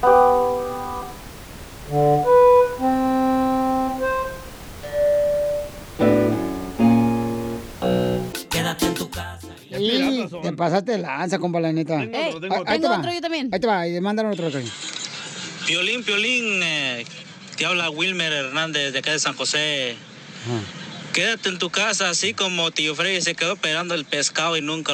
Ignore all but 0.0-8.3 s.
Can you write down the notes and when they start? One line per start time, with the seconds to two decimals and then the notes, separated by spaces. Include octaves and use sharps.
0.03 B3 G4
1.87 D3
2.25 B4
2.79 C4
4.01 C5
4.83 D3
5.99 A2 A3 B3 D4 F#4 E5
6.32 F#2
6.79 A#2 C#4 G#4 F5
7.82 B1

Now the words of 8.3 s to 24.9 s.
Quédate en tu casa. Y te pasaste de lanza, compa, la neta. Tengo otro, tengo otro. ahí te va. otro yo también. Ahí te va, y mandaron otro. otro. Piolín, Piolín, eh, te habla Wilmer Hernández de acá de San José. Quédate en tu casa, así como tío Freddy se quedó esperando el pescado y nunca